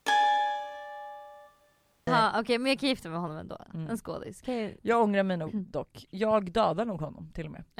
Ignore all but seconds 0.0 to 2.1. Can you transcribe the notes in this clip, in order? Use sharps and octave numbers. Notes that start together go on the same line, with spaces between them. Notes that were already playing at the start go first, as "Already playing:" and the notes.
D5 G#5